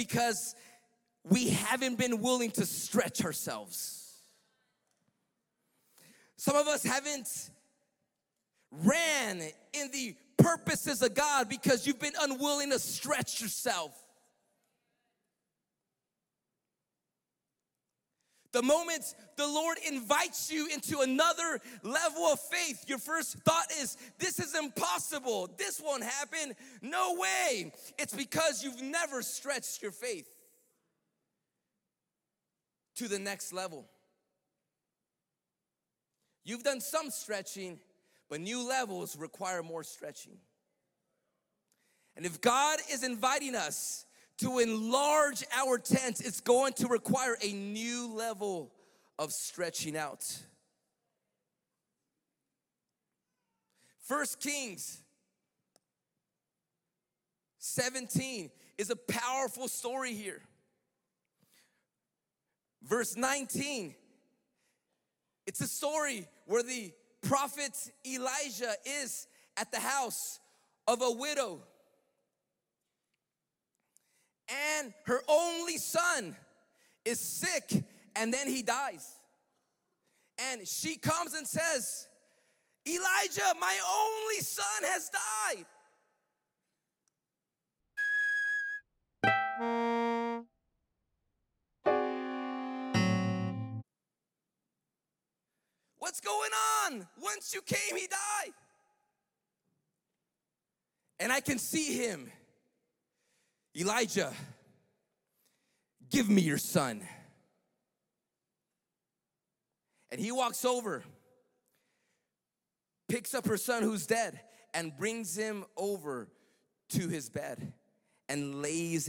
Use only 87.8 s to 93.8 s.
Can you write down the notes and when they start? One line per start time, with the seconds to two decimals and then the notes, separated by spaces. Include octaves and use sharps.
87.98 G#6
89.24 E5 G5
89.59 A#3
91.86 C4 F#4 G#4 D5
92.95 A2 F#3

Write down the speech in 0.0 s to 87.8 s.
because we haven't been willing to stretch ourselves. Some of us haven't ran in the purposes of God because you've been unwilling to stretch yourself. The moment the Lord invites you into another level of faith, your first thought is, This is impossible. This won't happen. No way. It's because you've never stretched your faith to the next level. You've done some stretching, but new levels require more stretching. And if God is inviting us to enlarge our tents, it's going to require a new level of stretching out. First Kings 17 is a powerful story here. Verse 19, it's a story where the prophet Elijah is at the house of a widow and her only son is sick and then he dies. And she comes and says, Elijah, my only son has died.